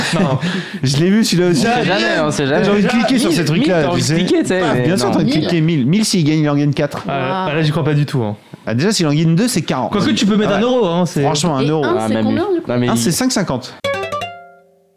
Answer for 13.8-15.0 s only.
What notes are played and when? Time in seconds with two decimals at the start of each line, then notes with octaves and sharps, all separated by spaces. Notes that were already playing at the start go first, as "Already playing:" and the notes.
13.84 C#5
13.94 G4
14.03 E5
14.12 D5
14.21 F5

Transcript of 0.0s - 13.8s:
Non, Je l'ai vu celui-là aussi. On sait jamais, on sait jamais. J'ai envie de cliquer sur 1000, ces trucs-là. 1000, t'as envie de cliquer, tu sais, Ah, Bien sûr, t'as envie de 1000. cliquer 1000. 1000 s'il gagne, il en gagne 4. ah, là j'y crois pas du tout. hein. Ah, déjà, s'il en gagne 2, c'est 40. Quoique tu peux mettre Ouais. un euro, hein. Franchement, un euro. un, Ah, c'est combien du coup c'est 5,50.